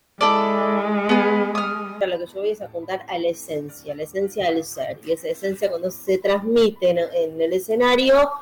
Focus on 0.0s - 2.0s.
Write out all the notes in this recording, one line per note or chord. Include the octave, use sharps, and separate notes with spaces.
G#3 E4 A4 D5
B3 G#4
D#6 F6